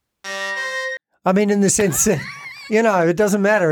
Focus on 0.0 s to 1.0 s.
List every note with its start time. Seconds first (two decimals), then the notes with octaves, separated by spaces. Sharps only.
0.25 G3 A#6
0.56 C5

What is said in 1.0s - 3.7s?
I mean, in the sense that, you know, it doesn't matter.